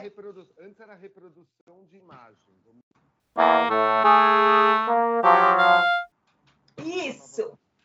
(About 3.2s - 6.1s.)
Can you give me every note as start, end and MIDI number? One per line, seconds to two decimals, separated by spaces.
3.38 3.62 40
3.38 3.62 52
3.38 3.68 58
3.70 4.00 45
3.70 4.00 57
4.04 4.97 57
4.04 4.71 68
4.88 5.23 58
5.23 5.79 53
5.23 5.79 54
5.23 5.52 67
5.59 5.99 77